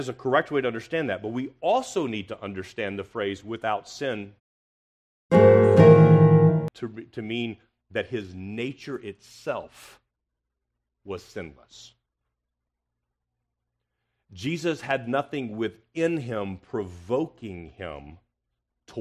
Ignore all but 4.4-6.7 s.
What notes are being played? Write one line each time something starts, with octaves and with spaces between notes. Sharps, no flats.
G#2 A3 F#4 G#4 A#4 C5
A2 D#3 E3 F4 A#4